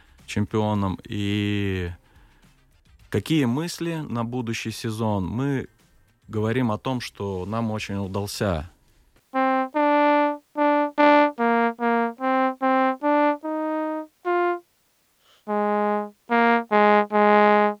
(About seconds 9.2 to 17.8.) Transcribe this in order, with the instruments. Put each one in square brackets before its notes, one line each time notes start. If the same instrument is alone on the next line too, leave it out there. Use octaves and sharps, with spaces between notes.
[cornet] C4
D4
D4
D4
A#3
A#3
C4
C4
D4
D#4
F4
G#3
A#3
G#3
G#3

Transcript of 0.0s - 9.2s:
чемпионом. И какие мысли на будущий сезон? Мы говорим о том, что нам очень удался